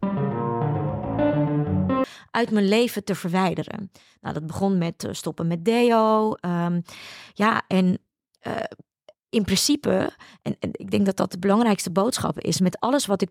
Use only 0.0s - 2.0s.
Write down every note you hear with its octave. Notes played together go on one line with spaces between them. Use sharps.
G3
C#3
A#2
D3
G#2
C#2
A1
D4
D3
D3
F#2
C4